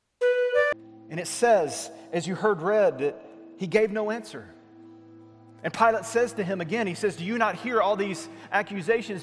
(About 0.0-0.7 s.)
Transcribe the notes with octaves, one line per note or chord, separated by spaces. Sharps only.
B4
D5